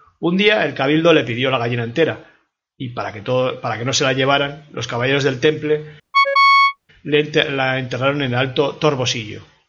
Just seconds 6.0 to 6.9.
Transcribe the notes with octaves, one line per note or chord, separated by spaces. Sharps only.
C#6
C#5
C#6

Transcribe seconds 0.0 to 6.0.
Un día el cabildo le pidió la gallina entera, y para que, todo, para que no se la llevaran, los caballeros del temple